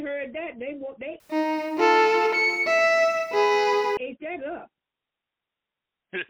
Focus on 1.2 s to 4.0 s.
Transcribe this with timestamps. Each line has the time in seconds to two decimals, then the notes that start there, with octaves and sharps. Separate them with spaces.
1.31 D#4
1.78 F4 A4
2.35 C#7
2.67 E5
3.33 G#4 B4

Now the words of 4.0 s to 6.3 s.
ate that up. But